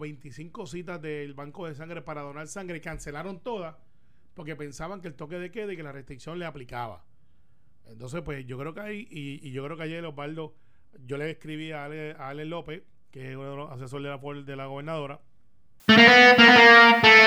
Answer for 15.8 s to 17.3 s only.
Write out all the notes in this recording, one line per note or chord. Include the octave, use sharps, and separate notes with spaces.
A3
A#3
B3
A#3
B3
A#3
A3